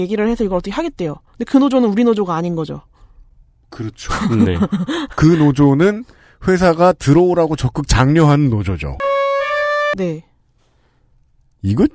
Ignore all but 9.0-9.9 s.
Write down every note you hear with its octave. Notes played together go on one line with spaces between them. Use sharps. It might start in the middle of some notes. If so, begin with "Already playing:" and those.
Already playing: C#5
D5